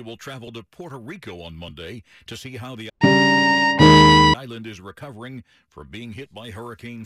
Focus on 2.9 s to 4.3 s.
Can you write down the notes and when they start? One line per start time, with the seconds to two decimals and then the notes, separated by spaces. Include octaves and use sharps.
3.02 C#3 G3 C#4 A#5
3.79 D#2 D#3 G#3 D#4 A#4 B5